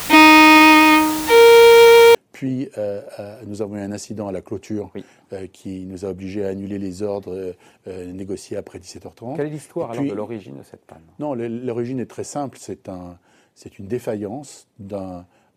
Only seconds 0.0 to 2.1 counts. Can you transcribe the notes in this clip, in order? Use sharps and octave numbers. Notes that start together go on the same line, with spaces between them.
D#4
A#4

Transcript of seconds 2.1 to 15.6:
Puis nous avons eu un incident à la clôture qui nous a obligés à annuler les ordres négociés après 17h30. Quelle est l'histoire alors de l'origine de cette panne? Non, l'origine est très simple. C'est un, c'est une défaillance d'un